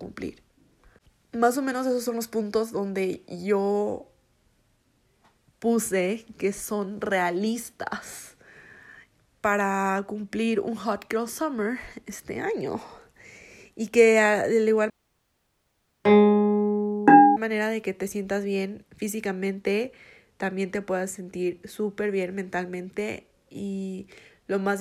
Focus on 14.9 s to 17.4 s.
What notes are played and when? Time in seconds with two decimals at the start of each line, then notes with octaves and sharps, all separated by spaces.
16.05 G#3
17.08 D4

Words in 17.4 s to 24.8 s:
manera de que te sientas bien físicamente, también te puedas sentir súper bien mentalmente y lo más